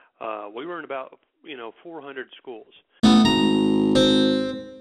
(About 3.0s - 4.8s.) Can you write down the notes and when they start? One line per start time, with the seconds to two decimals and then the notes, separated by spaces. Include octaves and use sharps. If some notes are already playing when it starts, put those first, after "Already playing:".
3.04 A1 A3 B3
3.25 G#1 A#5
3.95 C4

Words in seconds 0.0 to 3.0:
uh, we were in about you know 400 schools,